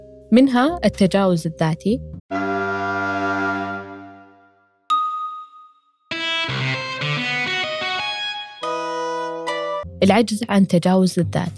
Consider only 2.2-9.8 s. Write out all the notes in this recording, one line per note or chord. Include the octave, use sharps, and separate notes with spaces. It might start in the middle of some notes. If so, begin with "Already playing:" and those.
G2 F5
D#6
E4
C2
C3
C5
D3
B3
F#4
D#5
F#4
G#5
E3 B4 D#5
D5 B5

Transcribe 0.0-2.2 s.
منها التجاوز الذاتي